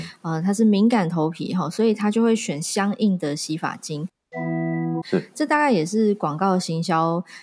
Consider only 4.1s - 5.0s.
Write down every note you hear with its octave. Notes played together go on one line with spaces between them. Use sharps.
E3 B3 E4 E5